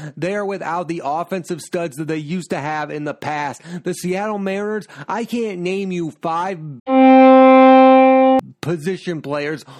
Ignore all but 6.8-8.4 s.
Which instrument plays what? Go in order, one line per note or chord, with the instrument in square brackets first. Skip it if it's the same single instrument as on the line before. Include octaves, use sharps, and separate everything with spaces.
[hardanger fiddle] C4